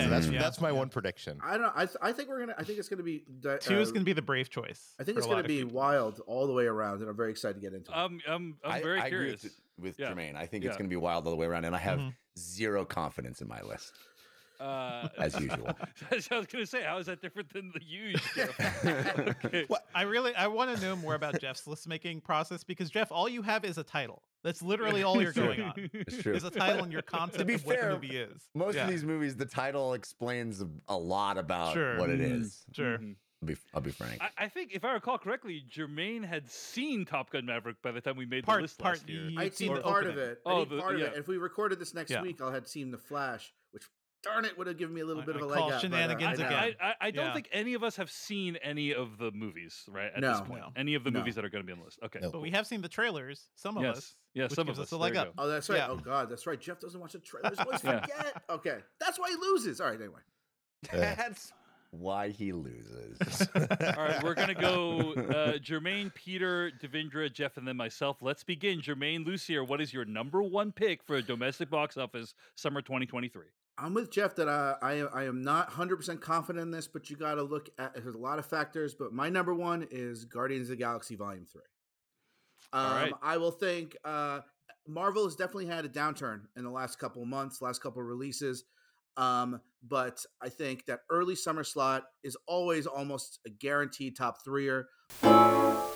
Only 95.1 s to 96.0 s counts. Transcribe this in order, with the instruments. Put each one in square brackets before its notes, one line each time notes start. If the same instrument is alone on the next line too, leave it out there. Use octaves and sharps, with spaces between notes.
[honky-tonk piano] A2 [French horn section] C#4 [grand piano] F4 C5 G#5 [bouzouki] A4 D5 E5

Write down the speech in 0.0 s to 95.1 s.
So that's yeah, that's my yeah. one prediction. I don't. I, th- I think we're gonna. I think it's gonna be. di- Two is uh, going to be the brave choice. I think it's gonna be people. wild all the way around, and I'm very excited to get into it. I'm I'm I'm I- very I agree curious. with, with Yeah. Germain. I think it's going to be wild all the way around, and I have Mhm. zero confidence in my list Uh, as usual. I was going to say, how is that different than the huge? okay. I really I want to know more about Jeff's list making process because Jeff, all you have is a title. That's literally all you're going on. It's true. Is a title and your concept be of what fair, the movie is. Most Yeah. of these movies, the title explains a- a lot about Sure. what it Mm. is. Sure. Mhm. I'll be, I'll be frank. I, I think, if I recall correctly, Germain had seen Top Gun Maverick by the time we made Part- the list part last year. you- I'd seen the part of it. Oh, Oh, the- part of it. And if we recorded this next Yeah. week, I'll had seen the Flash, which darn it would have given me a little I- bit of a call leg up. but, uh, shenanigans I again. I, I, I don't Yeah. think any of us have seen any of the movies, right? At No. this point, No. any of the No. movies that are going to be on the list. Okay, No. But we have seen the trailers, some of Yes. us. Yeah, which some gives of us us. a leg up. Oh, that's right. Yeah. Oh God, that's right. Jeff doesn't watch the trailers. Always Yeah. forget. Okay, that's why he loses. All right. Anyway, That's why he loses. All right, we're gonna go uh, Germain, Peter, Devindra, Jeff, and then myself. Let's begin. Germain Lussier, what is your number one pick for a domestic box office summer 2023? I'm with Jeff that uh, I I am not 100 percent confident in this, but you got to look at. There's a lot of factors, but my number one is Guardians of the Galaxy Volume Three. Um, right. I will think uh, Marvel has definitely had a downturn in the last couple months, last couple releases. Um, but I think that early summer slot is always almost a guaranteed top threeer.